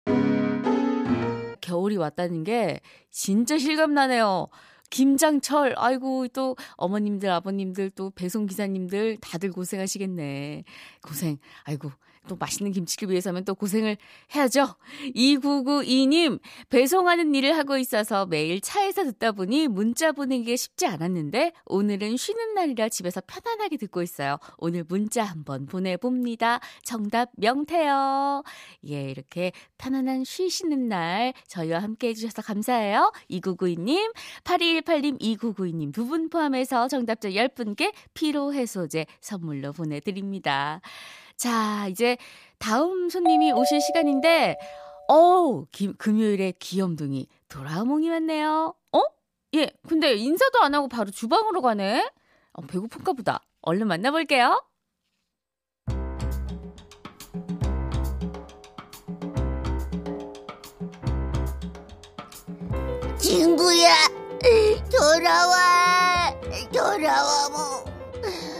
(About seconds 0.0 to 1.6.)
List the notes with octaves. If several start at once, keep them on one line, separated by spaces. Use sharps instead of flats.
G#2 C#3 B3
B3 C#4 G#4 A4
G#1 A#2
A#4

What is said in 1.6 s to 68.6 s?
겨울이 왔다는 게 진짜 실감나네요. 김장철, 아이고, 또 어머님들, 아버님들, 또 배송기사님들 다들 고생하시겠네. 고생, 아이고, 또 맛있는 김치를 위해서면 또 고생을 해야죠. 2992님, 배송하는 일을 하고 있어서 매일 차에서 듣다 보니 문자 보내기가 쉽지 않았는데 오늘은 쉬는 날이라 집에서 편안하게 듣고 있어요. 오늘 문자 한번 보내봅니다. 정답 명태요. 예, 이렇게 편안한 쉬시는 날 저희와 함께 해주셔서 감사해요. 2992님, 8218님, 2992님 두분 포함해서 정답자 10분께 피로해소제 선물로 보내드립니다. 자, 이제 다음 손님이 오실 시간인데, 어우, 기, 금요일에 귀염둥이 도라몽이 왔네요. 어? 예, 근데 인사도 안 하고 바로 주방으로 가네? 어, 배고픈가 보다. 얼른 만나볼게요. 친구야, 돌아와,